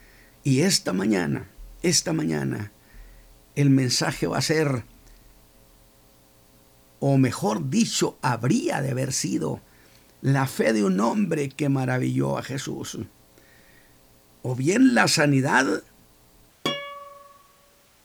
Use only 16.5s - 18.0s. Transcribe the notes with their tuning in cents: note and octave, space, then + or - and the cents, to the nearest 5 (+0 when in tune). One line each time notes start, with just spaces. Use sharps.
C#5 +45 C#6 +15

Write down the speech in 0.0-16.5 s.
Y esta mañana, esta mañana, el mensaje va a ser, o mejor dicho, habría de haber sido la fe de un hombre que maravilló a Jesús, o bien la sanidad